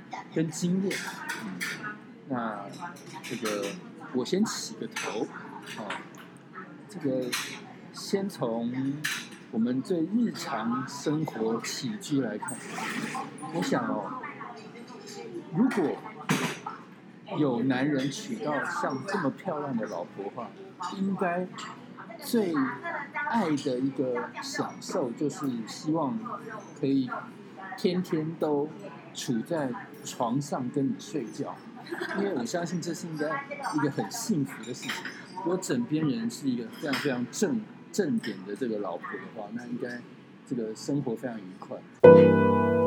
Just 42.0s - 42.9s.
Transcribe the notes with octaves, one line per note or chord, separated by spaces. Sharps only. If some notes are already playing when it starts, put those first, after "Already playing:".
G2 E3 A#3 B4